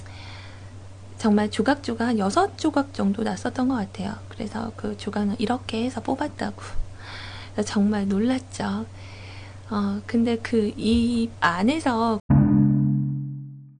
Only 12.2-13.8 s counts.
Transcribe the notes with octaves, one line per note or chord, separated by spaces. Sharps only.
C#3 G#3 B3 D4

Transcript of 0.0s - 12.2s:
정말 조각조각 한 여섯 조각 정도 났었던 것 같아요. 그래서 그 조각은 이렇게 해서 뽑았다고. 정말 놀랐죠. 어, 근데 그입 안에서